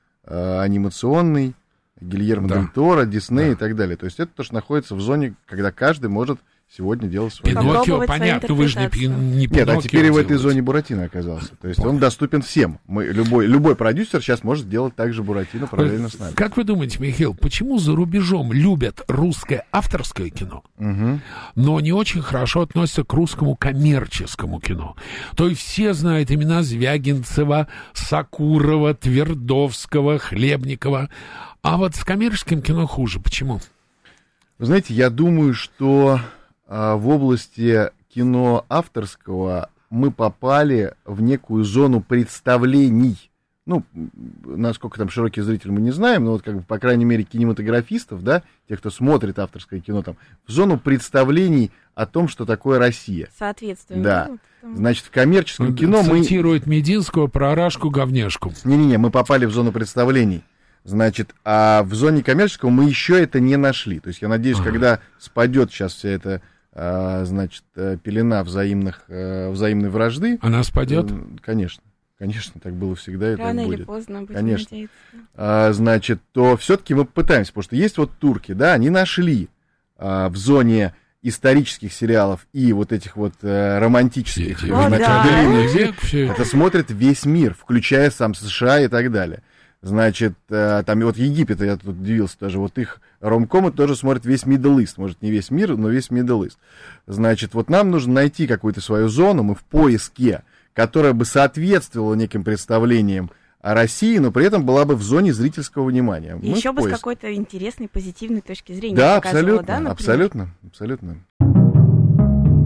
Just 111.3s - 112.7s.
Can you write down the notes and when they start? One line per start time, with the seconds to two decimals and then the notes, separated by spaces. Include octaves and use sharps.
111.41 D#1 G2 C3 C#4
111.55 B2 D#3 F#3
111.74 G#2 B2 D3 E3
112.19 C#2 C#3 G#3
112.45 A1 E2 D3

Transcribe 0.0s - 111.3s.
э, анимационный, Гильермо Да. Дель Торо, Дисней и так далее. То есть это то, что находится в зоне, когда каждый может сегодня делать свое. Пиноккио, понятно, вы же не, не Нет, а теперь и в этой зоне Буратино оказался. То есть он доступен всем. Мы, любой, любой продюсер сейчас может делать так же Буратино параллельно с нами. Как вы думаете, Михаил, почему за рубежом любят русское авторское кино, Мгм. но не очень хорошо относятся к русскому коммерческому кино? То есть все знают имена Звягинцева, Сакурова, Твердовского, Хлебникова, а вот с коммерческим кино хуже. Почему? Вы знаете, я думаю, что в области кино авторского мы попали в некую зону представлений. Ну, насколько там широкий зритель мы не знаем, но вот как бы, по крайней мере, кинематографистов, да, тех, кто смотрит авторское кино, там, в зону представлений о том, что такое Россия. Соответственно. Да. ну, Значит, в коммерческом кино мы... Цитирует Мединского про Рашку-говняшку. Не-не-не, мы попали в зону представлений. Значит, а в зоне коммерческого мы еще это не нашли. То есть я надеюсь, Ага. когда спадет сейчас вся эта, а, значит, э, пелена взаимных, э, взаимной вражды. Она спадет? э, Конечно. Конечно, так было всегда и Рано так или будет. поздно, будем Конечно. надеяться. А, значит, то все-таки мы пытаемся, потому что есть вот турки, да, они нашли а, в зоне исторических сериалов и вот этих вот э, романтических. О, да. Длинный век, все это смотрит весь мир, включая сам США и так далее. Значит, э, там и вот Египет, я тут удивился тоже, вот их ромкомы тоже смотрит весь Middle East, может, не весь мир, но весь Middle East. Значит, вот нам нужно найти какую-то свою зону, мы в поиске, которая бы соответствовала неким представлениям России, но при этом была бы в зоне зрительского внимания. Мы еще бы с какой-то интересной, позитивной точки зрения Да, абсолютно, да, например? абсолютно, абсолютно.